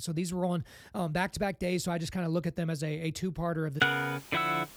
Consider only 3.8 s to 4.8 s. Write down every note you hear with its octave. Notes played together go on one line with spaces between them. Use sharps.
C#3 B3 A#4 F#5 F#6
D3 F3 E4 F#5 E6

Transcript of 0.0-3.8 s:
So these were on back to back days. So I just kind of look at them as a, a two parter of the